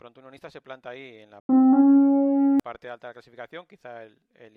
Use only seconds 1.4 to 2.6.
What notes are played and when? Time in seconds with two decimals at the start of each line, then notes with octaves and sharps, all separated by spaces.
1.49 C4
1.73 C#4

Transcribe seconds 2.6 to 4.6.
parte alta de la clasificación, quizá el, el